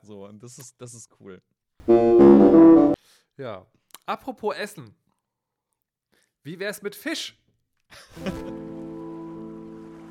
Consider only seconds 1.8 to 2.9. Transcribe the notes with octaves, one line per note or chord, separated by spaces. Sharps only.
A#2
C#2
G2
E3
D3